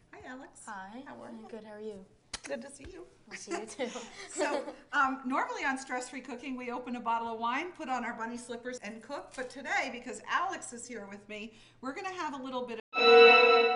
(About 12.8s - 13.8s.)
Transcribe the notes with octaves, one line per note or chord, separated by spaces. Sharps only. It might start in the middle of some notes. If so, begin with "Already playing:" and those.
A#3 B4 F#5 E6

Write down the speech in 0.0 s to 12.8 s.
Hi Alex. Hi. How are you? Good. How are you? Good to see you. I see you too. So um, normally on Stress Free Cooking, we open a bottle of wine, put on our bunny slippers, and cook. But today, because Alex is here with me, we're going to have a little bit